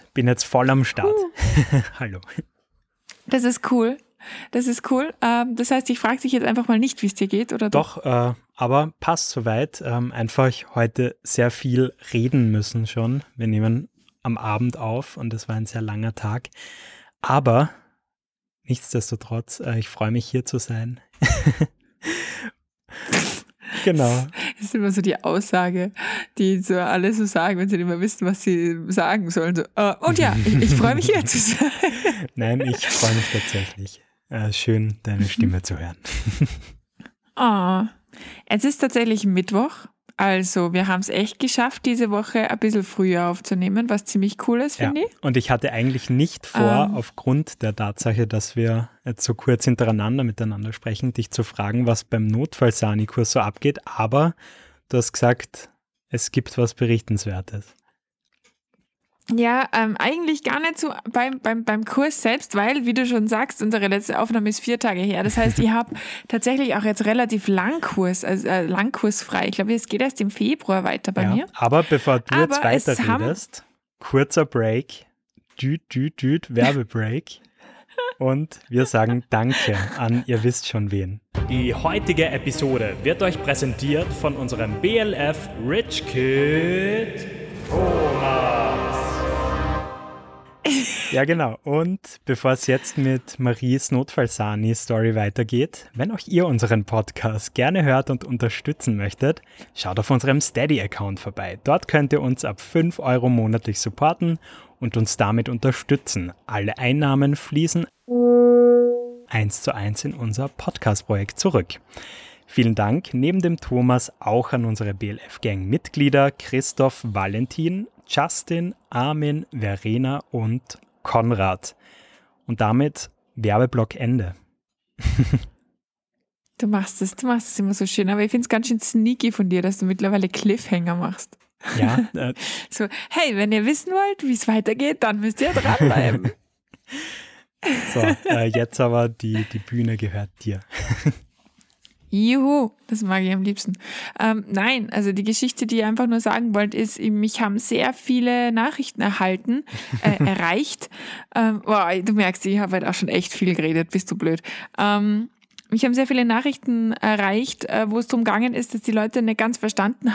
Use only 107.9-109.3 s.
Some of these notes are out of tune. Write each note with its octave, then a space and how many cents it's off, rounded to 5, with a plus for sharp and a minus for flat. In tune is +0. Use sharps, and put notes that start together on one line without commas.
B3 -35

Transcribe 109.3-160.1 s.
eins zu eins in unser Podcast-Projekt zurück. Vielen Dank neben dem Thomas auch an unsere BLF-Gang-Mitglieder Christoph Valentin, Justin, Armin, Verena und Konrad. Und damit Werbeblock Ende. du machst es, du machst es immer so schön, aber ich finde es ganz schön sneaky von dir, dass du mittlerweile Cliffhanger machst. Ja. Äh, so, hey, wenn ihr wissen wollt, wie es weitergeht, dann müsst ihr dranbleiben. so, äh, jetzt aber die, die Bühne gehört dir. Juhu, das mag ich am liebsten. Ähm, nein, also die Geschichte, die ihr einfach nur sagen wollt, ist, mich haben sehr viele Nachrichten erhalten, äh, erreicht. Ähm, boah, du merkst, ich habe halt auch schon echt viel geredet, bist du blöd. Ähm, mich haben sehr viele Nachrichten erreicht, äh, wo es darum gegangen ist, dass die Leute nicht ganz verstanden